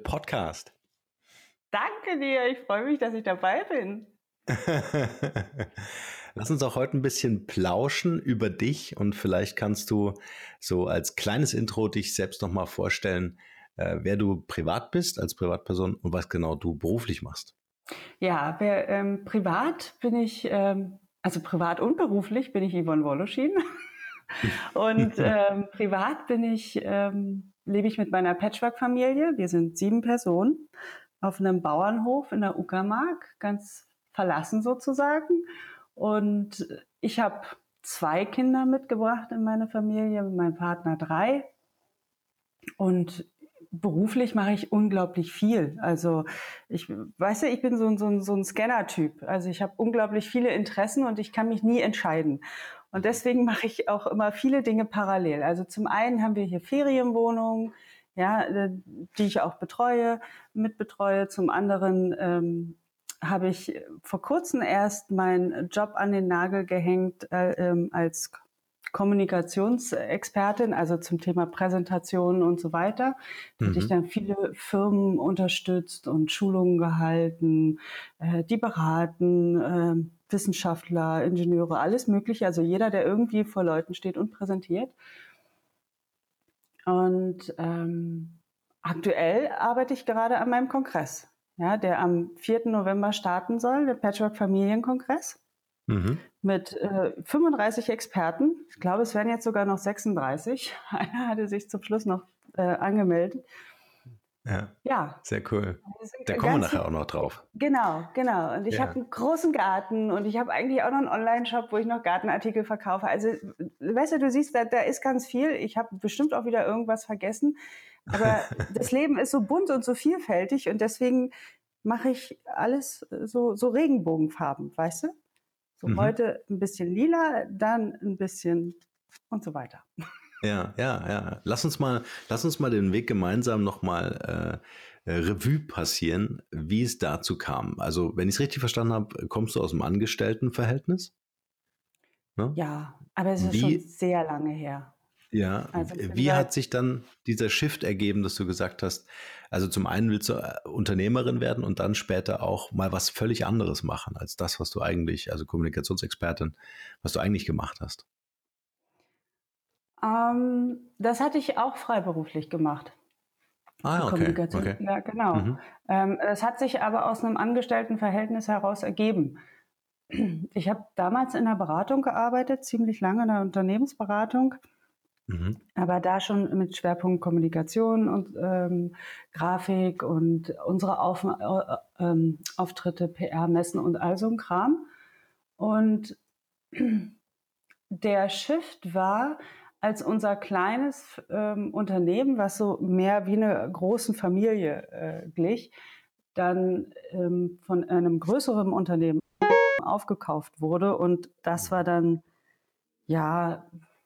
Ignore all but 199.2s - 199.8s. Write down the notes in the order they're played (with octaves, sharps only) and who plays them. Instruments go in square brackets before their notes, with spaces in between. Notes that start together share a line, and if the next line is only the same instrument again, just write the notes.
[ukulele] G#4
[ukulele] A#4 [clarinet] C#5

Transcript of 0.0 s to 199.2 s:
Podcast. Danke dir, ich freue mich, dass ich dabei bin. Lass uns auch heute ein bisschen plauschen über dich und vielleicht kannst du so als kleines Intro dich selbst nochmal vorstellen, äh, wer du privat bist als Privatperson und was genau du beruflich machst. Ja, wer, ähm, privat bin ich, ähm, also privat und beruflich bin ich Yvonne Woloschin. Und ähm, privat bin ich, ähm, lebe ich mit meiner Patchwork-Familie. Wir sind sieben Personen auf einem Bauernhof in der Uckermark, ganz verlassen sozusagen. Und ich habe zwei Kinder mitgebracht in meine Familie, mein Partner drei. Und beruflich mache ich unglaublich viel. Also ich weiß ja, ich bin so, so, so ein Scanner-Typ. Also ich habe unglaublich viele Interessen und ich kann mich nie entscheiden. Und deswegen mache ich auch immer viele Dinge parallel. Also zum einen haben wir hier Ferienwohnungen, ja, äh, die ich auch betreue, mitbetreue. Zum anderen ähm, habe ich vor kurzem erst meinen Job an den Nagel gehängt äh, ähm, als Kommunikationsexpertin, also zum Thema Präsentationen und so weiter. Da mhm. ich dann viele Firmen unterstützt und Schulungen gehalten, äh, die beraten, äh, Wissenschaftler, Ingenieure, alles Mögliche. Also jeder, der irgendwie vor Leuten steht und präsentiert. Und ähm, aktuell arbeite ich gerade an meinem Kongress, ja, der am 4. November starten soll, der Patchwork Familienkongress mhm. mit äh, 35 Experten. Ich glaube, es werden jetzt sogar noch 36. Einer hatte sich zum Schluss noch äh, angemeldet. Ja. ja. Sehr cool. Da kommen wir nachher auch noch drauf. Genau, genau. Und ich ja. habe einen großen Garten und ich habe eigentlich auch noch einen Online-Shop, wo ich noch Gartenartikel verkaufe. Also, weißt du, du siehst, da, da ist ganz viel. Ich habe bestimmt auch wieder irgendwas vergessen. Aber das Leben ist so bunt und so vielfältig und deswegen mache ich alles so, so Regenbogenfarben, weißt du? So mhm. heute ein bisschen lila, dann ein bisschen und so weiter. Ja, ja, ja. Lass uns mal, lass uns mal den Weg gemeinsam nochmal äh, äh, Revue passieren, wie es dazu kam. Also, wenn ich es richtig verstanden habe, kommst du aus dem Angestelltenverhältnis? Ne? Ja, aber es ist wie, schon sehr lange her. Ja, also wie hat sich dann dieser Shift ergeben, dass du gesagt hast, also zum einen willst du äh, Unternehmerin werden und dann später auch mal was völlig anderes machen als das, was du eigentlich, also Kommunikationsexpertin, was du eigentlich gemacht hast? Ähm, das hatte ich auch freiberuflich gemacht. Ah, okay. okay. Ja, genau. Mhm. Ähm, das hat sich aber aus einem Angestelltenverhältnis heraus ergeben. Ich habe damals in der Beratung gearbeitet, ziemlich lange in der Unternehmensberatung, mhm. aber da schon mit Schwerpunkt Kommunikation und ähm, Grafik und unsere Auf äh, äh, Auftritte, PR, Messen und all so ein Kram. Und der Shift war, als unser kleines ähm, Unternehmen, was so mehr wie eine großen Familie äh, glich, dann ähm, von einem größeren Unternehmen